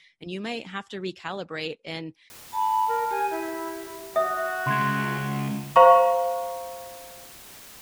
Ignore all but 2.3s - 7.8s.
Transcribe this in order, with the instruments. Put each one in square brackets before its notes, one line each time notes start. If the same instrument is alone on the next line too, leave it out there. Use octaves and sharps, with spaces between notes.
[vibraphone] A5 [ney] B5
[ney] A#4
[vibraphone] G4 [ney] G#5
[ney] E4 [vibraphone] G4
[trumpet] F#4 [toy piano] E5 [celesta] D#6
[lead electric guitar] C#3 G#3 [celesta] C6 G#6
[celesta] C5 F5 A#5 C#6